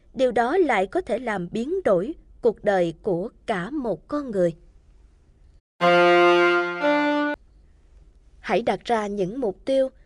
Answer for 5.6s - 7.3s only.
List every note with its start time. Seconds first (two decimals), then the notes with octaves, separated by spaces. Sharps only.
5.81 F3
6.81 D4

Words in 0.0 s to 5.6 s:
điều đó lại có thể làm biến đổi cuộc đời của cả một con người.